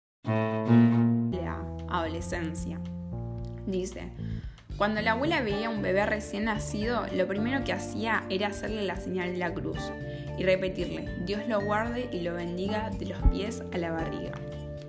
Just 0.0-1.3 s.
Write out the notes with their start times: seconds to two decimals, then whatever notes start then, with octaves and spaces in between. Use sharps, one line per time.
0.26 A2
0.67 A#2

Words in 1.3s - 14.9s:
la adolescencia. Dice, cuando la abuela veía a un bebé recién nacido, lo primero que hacía era hacerle la señal de la cruz y repetirle, Dios lo guarde y lo bendiga de los pies a la barriga.